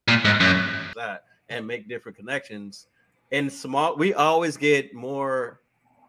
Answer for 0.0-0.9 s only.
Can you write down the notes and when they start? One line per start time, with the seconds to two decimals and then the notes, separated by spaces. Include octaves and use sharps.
0.08 A#2
0.25 G#2
0.40 F#2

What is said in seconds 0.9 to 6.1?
that and make different connections. And small, we always get more